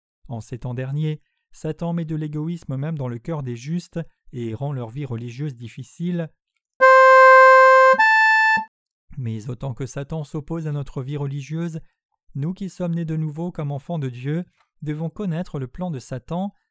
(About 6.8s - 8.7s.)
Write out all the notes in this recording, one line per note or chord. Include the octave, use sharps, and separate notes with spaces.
C5
A5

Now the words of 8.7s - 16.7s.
Mais autant que Satan s'oppose à notre vie religieuse, nous qui sommes nés de nouveau comme enfants de Dieu devons connaître le plan de Satan,